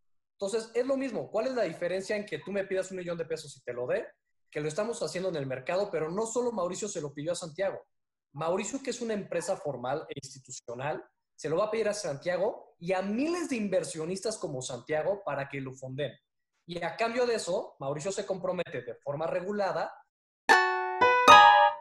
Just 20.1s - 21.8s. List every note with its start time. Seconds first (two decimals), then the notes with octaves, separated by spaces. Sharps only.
20.49 F#4 G#4 A5
21.01 B4
21.28 D5 G#5 A#5 B5 D#6